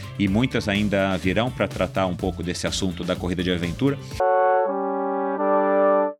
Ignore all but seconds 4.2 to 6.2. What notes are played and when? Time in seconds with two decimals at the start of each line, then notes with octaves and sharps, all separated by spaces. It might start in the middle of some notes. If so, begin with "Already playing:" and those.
Already playing: F#4 A4 C#5 F#5
4.67 G3 C#4 G4
5.37 G3 D4 A4 D5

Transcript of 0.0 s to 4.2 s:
e muitas ainda virão para tratar um pouco desse assunto da corrida de aventura.